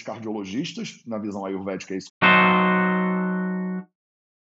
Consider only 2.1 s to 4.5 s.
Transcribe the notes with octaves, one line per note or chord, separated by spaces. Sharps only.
F#3 D#4 F#4 A4 C5